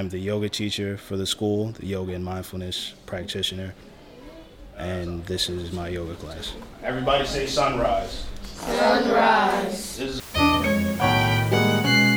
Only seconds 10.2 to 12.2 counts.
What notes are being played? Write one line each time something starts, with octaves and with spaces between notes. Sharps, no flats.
E2 D4 D#5
F2 G#3 C#5 C#7
B1 A2 D#3 C#5 F#5 G5 B5
G3 G#3 A#3 F#5
B2 G#3 C#4 F#6 C7